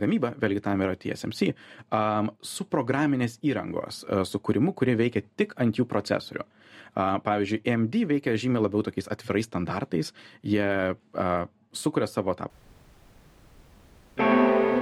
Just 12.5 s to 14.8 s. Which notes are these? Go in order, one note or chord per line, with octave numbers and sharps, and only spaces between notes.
C3 A3 B3 C4 A4 C#5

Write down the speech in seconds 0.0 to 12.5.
gamyba, vėlgi tam yra TSMC, um, su programinės įrangos uh, sukūrimu, kurie veikia tik ant jų procesorių. Uh, pavyzdžiui, AMD veikia žymiai labiau tokiais atvirais standartais, jie uh, sukuria savo tą